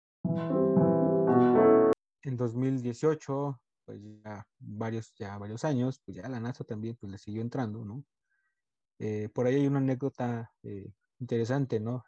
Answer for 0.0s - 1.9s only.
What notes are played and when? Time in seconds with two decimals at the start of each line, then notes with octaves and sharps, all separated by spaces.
0.24 E3
0.50 G3 C4
0.76 E3
1.02 G3 C4
1.27 B2
1.53 F#3 A3 C#4 E4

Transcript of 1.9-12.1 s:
en 2018 pues ya varios, ya varios años, pues ya la NASA también pues le siguió entrando, ¿no? Eh, por ahí hay una anécdota eh, interesante, ¿no?